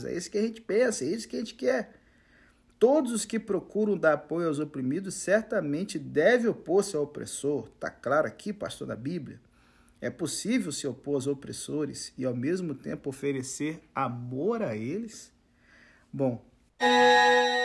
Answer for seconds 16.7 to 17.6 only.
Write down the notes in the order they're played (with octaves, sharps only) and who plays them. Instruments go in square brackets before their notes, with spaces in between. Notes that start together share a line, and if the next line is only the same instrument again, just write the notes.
[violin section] B3 A#6 B6 [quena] G#5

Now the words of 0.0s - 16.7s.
É isso que a gente pensa, é isso que a gente quer. Todos os que procuram dar apoio aos oprimidos certamente devem opor-se ao opressor. Está claro aqui, pastor da Bíblia? É possível se opor aos opressores e ao mesmo tempo oferecer amor a eles? Bom,